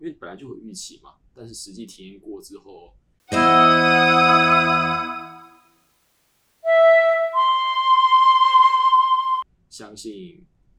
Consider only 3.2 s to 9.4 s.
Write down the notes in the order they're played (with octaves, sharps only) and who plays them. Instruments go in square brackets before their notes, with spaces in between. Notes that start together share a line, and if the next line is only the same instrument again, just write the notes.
[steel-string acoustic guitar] E2 C5 D#5 [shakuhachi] E4 [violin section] F#5 D#6
[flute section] E5
C6